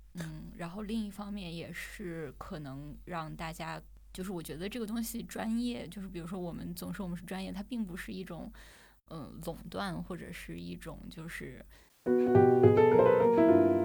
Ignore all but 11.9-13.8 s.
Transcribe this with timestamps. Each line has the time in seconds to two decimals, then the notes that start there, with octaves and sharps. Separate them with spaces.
12.06 B3 F#4
12.26 F#4
12.35 B2 G4
12.63 B2 G#4
12.77 A4
12.92 F#3 A#4
12.99 C5
13.06 B4
13.20 A#3 A#4
13.37 E4
13.49 G2 F4